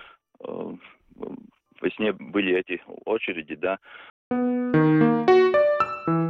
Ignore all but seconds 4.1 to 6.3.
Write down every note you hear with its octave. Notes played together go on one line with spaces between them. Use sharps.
B3
D#3
A#3
F#4
D5
E6
E3